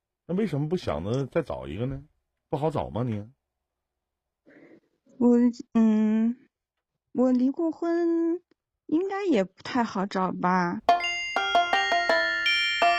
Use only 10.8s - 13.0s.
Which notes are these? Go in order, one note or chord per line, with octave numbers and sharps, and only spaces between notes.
F4
C7 F7
G4 F6
F4
G4 A#6 F7
F4
E4 A6
D7 G7
F4 D6